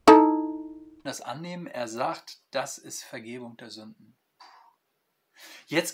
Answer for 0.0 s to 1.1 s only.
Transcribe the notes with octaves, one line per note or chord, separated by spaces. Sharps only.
D#4 E4 A4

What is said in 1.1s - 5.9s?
das annehmen. Er sagt, das ist Vergebung der Sünden. Jetzt